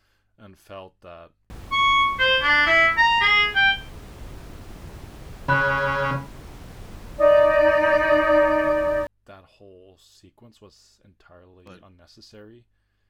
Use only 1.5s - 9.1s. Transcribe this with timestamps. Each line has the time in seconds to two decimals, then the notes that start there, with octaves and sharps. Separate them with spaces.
1.72 C#6
2.19 C5
2.42 D4
2.66 E4
2.98 A#5
3.21 G#4
3.55 G5
5.48 C#3 B5 F#6
7.18 D#4 D5